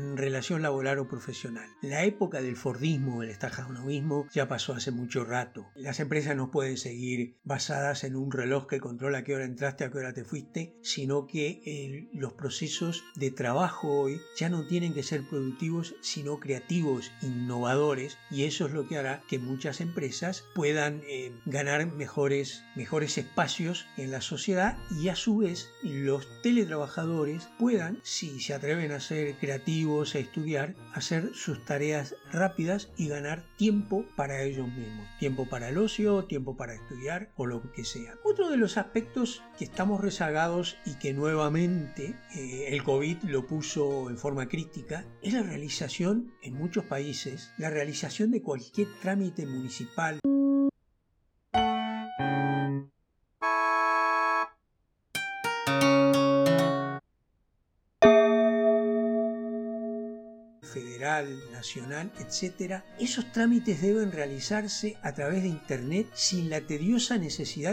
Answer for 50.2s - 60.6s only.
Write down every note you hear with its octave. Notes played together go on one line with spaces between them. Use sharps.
C#4
A3 F#5 F#7
A2 C#3 D4 G5
E4 A4 G#5 C#6
G5
A#4
C#3
C#4
C#4
E3
F#4
A#3 G#4 E5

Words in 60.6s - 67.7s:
federal, nacional, etc., esos trámites deben realizarse a través de Internet sin la tediosa necesidad